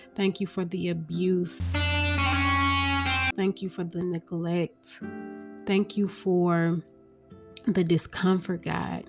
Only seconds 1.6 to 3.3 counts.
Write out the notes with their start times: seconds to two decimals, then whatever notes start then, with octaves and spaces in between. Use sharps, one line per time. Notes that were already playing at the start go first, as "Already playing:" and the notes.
Already playing: F2
1.75 D4
2.18 C#4
2.26 C4
2.32 C#4
3.06 C4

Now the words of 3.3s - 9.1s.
Thank you for the neglect. Thank you for the discomfort, God.